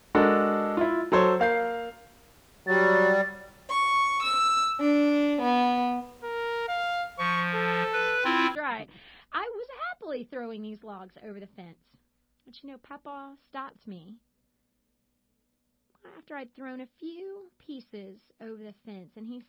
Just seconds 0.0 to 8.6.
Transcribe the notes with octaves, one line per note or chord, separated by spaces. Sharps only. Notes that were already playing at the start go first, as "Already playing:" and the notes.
G#3 D4 F#4 A4 A#4
E4 F4
F#3 A4 C5 C#5
A#3 F5 G6 C7
F#3 G3 A6
C#6
E6
D4
B3
A#4
F5
F3 C#6
A4
B4
C4 E4 F4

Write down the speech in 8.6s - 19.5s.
right. I was happily throwing these logs over the fence. But you know, Papa stopped me after I'd thrown a few pieces over the fence, and he